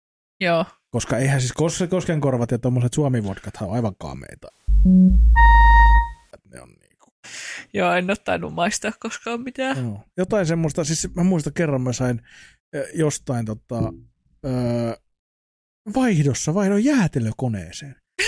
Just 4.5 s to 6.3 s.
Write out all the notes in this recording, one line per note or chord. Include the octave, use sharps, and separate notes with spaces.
G1
F#3
A1
G#1 A#5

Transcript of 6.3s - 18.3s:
Että ne on niinku. Joo, en ole tainnut maistaa koskaan mitään. Joo. Jotain semmoista, siis mä muistan kerran mä sain ö, jostain tota, ö, vaihdossa, vaihdon jäätelökoneeseen.